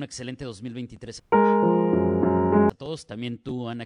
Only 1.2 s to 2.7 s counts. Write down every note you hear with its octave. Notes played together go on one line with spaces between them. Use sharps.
G#3 A#4
F3
F#2
F#2
G#3